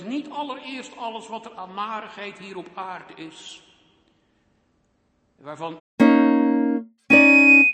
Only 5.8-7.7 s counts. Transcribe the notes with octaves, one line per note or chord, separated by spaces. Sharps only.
A#3 C#4 D#4
C#4 D#4 D5 D#7